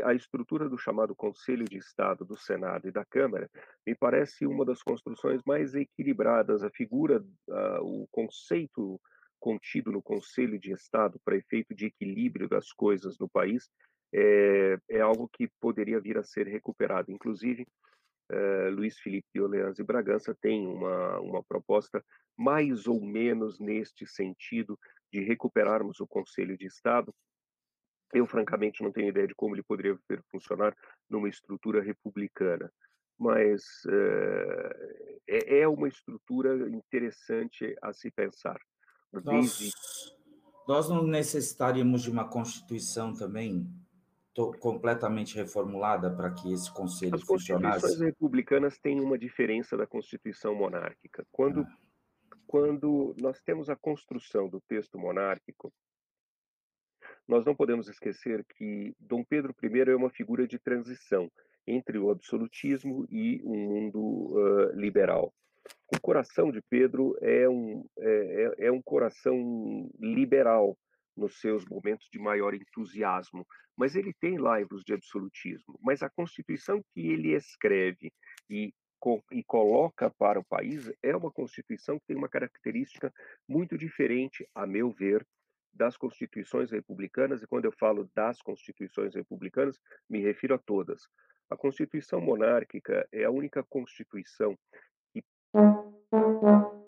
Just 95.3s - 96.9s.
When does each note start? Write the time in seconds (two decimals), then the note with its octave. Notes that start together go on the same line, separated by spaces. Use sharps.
95.55 G#3
96.13 A3
96.43 G#3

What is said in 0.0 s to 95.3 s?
a estrutura do chamado Conselho de Estado, do Senado e da Câmara, me parece uma das construções mais equilibradas. A figura, uh, o conceito contido no Conselho de Estado para efeito de equilíbrio das coisas no país é, é algo que poderia vir a ser recuperado. Inclusive, uh, Luiz Felipe de e Bragança tem uma, uma proposta mais ou menos neste sentido de recuperarmos o Conselho de Estado. Eu, francamente, não tenho ideia de como ele poderia funcionar numa estrutura republicana, mas uh, é, é uma estrutura interessante a se pensar. Nós, nós não necessitaríamos de uma Constituição também completamente reformulada para que esse conselho As funcionasse? As constituições republicanas têm uma diferença da constituição monárquica. Quando, ah. quando nós temos a construção do texto monárquico, nós não podemos esquecer que Dom Pedro I é uma figura de transição entre o absolutismo e um mundo uh, liberal. O coração de Pedro é um, é, é, é um coração liberal, nos seus momentos de maior entusiasmo, mas ele tem laivos de absolutismo. Mas a Constituição que ele escreve e, e coloca para o país é uma Constituição que tem uma característica muito diferente, a meu ver, das constituições republicanas, e quando eu falo das constituições republicanas, me refiro a todas. A Constituição monárquica é a única constituição que